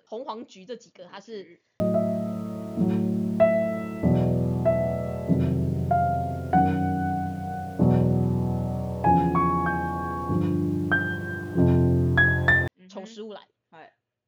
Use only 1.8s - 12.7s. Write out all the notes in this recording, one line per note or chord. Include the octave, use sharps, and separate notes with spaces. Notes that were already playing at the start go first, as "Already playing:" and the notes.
Already playing: A2 F#3 D#5
E5
A2 F#3
E5
E2 B2 F#3
E5
F2 C3 D#3 F#3
F5
F#2 D#3 F#3 F#5
E2 B2 F#3
E2 C#3 F3 G#5
C#6
G6
G2 D3 F3
G6
F2 C3 F3
G#6
A6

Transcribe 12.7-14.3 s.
从食物来的，哎，